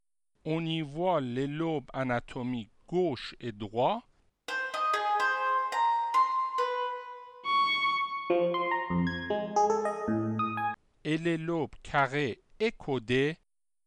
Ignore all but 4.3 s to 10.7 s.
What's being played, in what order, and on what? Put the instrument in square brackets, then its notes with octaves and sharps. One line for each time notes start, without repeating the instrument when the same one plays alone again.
[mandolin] C5
D#5
G#4
C5
A#5
C6
B4
[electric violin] C#6
[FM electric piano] F3
C6
A#5
F2
G#6
G#3
G#4
A4
D#5
A2
D#6
G#5